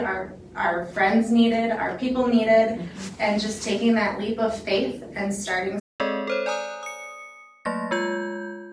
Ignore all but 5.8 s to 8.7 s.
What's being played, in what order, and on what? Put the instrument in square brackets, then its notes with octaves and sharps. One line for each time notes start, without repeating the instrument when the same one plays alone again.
[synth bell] G#3 C4 G#4 A4 D5 D#5
A4 C5 C#5
D5 G#5 A#5 D#6 F#6
D#6 C#7
F#3 A3 A#3 A6 A#6
G#3 F4 G6